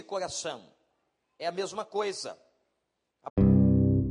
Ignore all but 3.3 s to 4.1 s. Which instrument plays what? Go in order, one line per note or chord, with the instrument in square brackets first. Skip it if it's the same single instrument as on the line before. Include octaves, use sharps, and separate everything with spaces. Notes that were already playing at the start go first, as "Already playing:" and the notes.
[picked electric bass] C2 G2